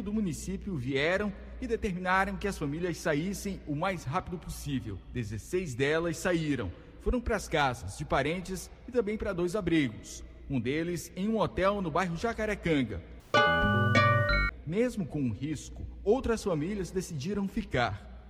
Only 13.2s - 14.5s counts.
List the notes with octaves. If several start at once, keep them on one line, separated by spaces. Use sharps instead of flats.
A3 G#4 D5 D6 F#6 F#7
E2
G#2
B2
C#5 D5 A#6
G1 F6 C#7